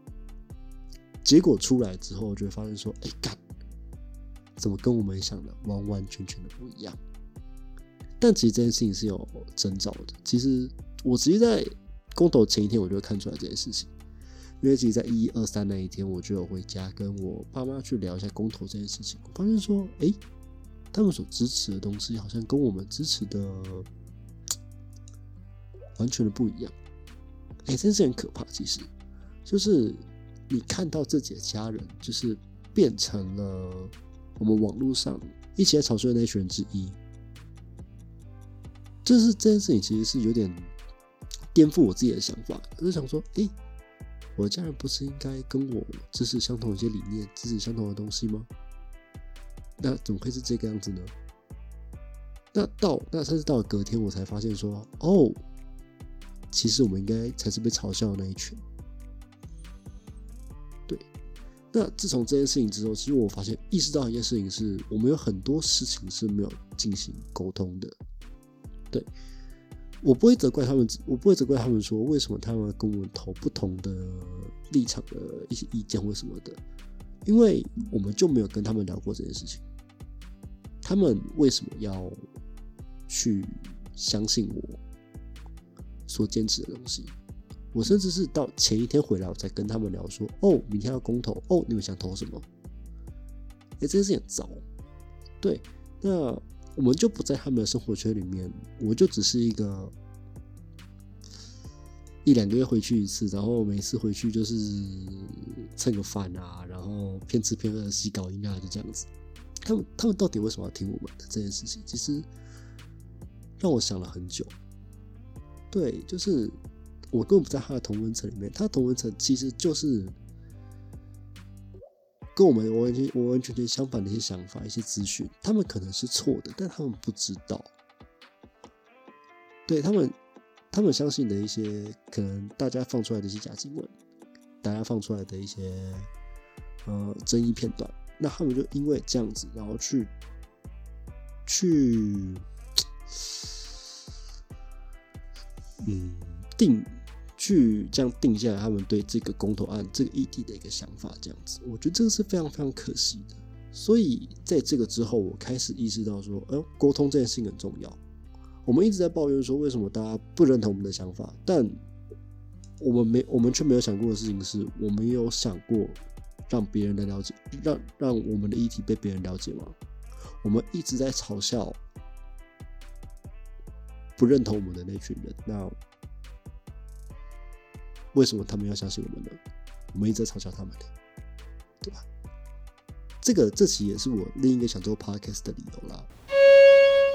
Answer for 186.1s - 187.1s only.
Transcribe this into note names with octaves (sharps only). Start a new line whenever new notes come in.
C#5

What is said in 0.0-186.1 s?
结果出来之后，就会发现说：“哎干，怎么跟我们想的完完全全的不一样？”但其实这件事情是有征兆的。其实我直接在公投前一天，我就会看出来这件事情。因为其实，在一二三那一天，我就有回家跟我爸妈去聊一下公投这件事情。我发现说，哎，他们所支持的东西好像跟我们支持的完全的不一样。哎，真是很可怕。其实，就是你看到自己的家人，就是变成了我们网络上一起来吵税的那群人之一。就是这件事情其实是有点颠覆我自己的想法，我就想说，诶，我的家人不是应该跟我支持相同一些理念，支持相同的东西吗？那怎么会是这个样子呢？那到那甚至到了隔天，我才发现说，哦，其实我们应该才是被嘲笑的那一群。对，那自从这件事情之后，其实我发现意识到一件事情是，我们有很多事情是没有进行沟通的。对，我不会责怪他们，我不会责怪他们说为什么他们跟我们投不同的立场的一些意见或什么的，因为我们就没有跟他们聊过这件事情。他们为什么要去相信我所坚持的东西？我甚至是到前一天回来，我才跟他们聊说：“哦，明天要公投，哦，你们想投什么？”哎，这件事情很糟。对，那。我们就不在他们的生活圈里面，我就只是一个一两个月回去一次，然后每次回去就是蹭个饭啊，然后骗吃骗喝的洗搞音啊，就这样子。他们他们到底为什么要听我们的这件事情？其实让我想了很久。对，就是我根本不在他的同温层里面，他同温层其实就是。跟我们完全完完全全相反的一些想法、一些资讯，他们可能是错的，但他们不知道。对他们，他们相信的一些可能大家放出来的一些假新闻，大家放出来的一些呃争议片段，那他们就因为这样子，然后去去嗯定。去这样定下来，他们对这个公投案这个议题的一个想法，这样子，我觉得这个是非常非常可惜的。所以在这个之后，我开始意识到说，呃，沟通这件事情很重要。我们一直在抱怨说，为什么大家不认同我们的想法？但我们没，我们却没有想过的事情是，我们有想过让别人来了解，让让我们的议题被别人了解吗？我们一直在嘲笑不认同我们的那群人，那。为什么他们要相信我们呢？我们一直在嘲笑他们的，对吧？这个这其实也是我另一个想做 podcast 的理由啦。